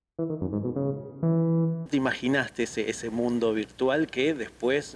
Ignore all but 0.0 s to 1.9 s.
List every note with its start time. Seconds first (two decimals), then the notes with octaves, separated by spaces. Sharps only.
0.19 E3
0.30 D#3
0.41 F#2
0.53 G#2
0.64 B2
0.76 C#3
1.23 E3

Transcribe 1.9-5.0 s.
te imaginaste ese, ese mundo virtual que después,